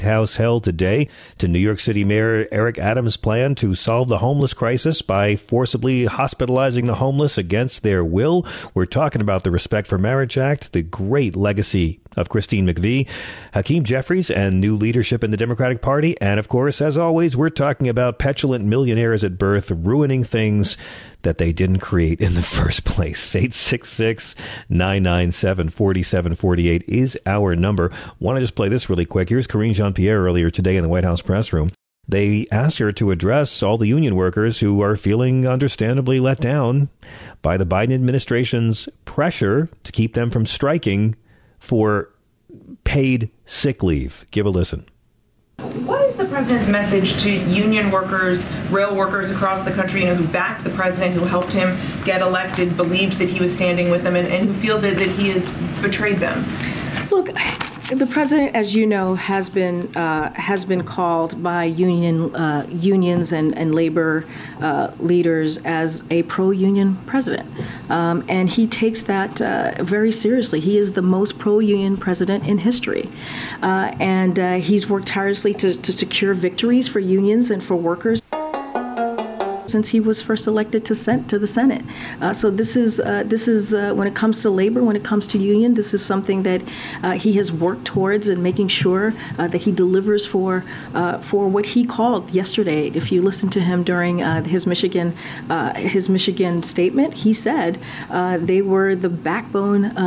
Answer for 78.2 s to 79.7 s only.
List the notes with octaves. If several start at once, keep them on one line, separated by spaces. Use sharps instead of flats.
D#4
C#4
B3
A#3
A3
G3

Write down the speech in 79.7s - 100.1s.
since he was first elected to sent to the Senate. so this is this is when it comes to labor, when it comes to union, this is something that he has worked towards and making sure uh, that he delivers for uh, for what he called yesterday. If you listen to him during uh, his Michigan uh, his Michigan statement, he said uh, they were the backbone.